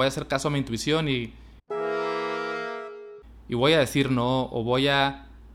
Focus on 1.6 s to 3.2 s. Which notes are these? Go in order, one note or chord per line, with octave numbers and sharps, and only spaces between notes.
E3 A#3 G#4 E5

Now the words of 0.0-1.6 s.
a hacer caso a mi intuición y,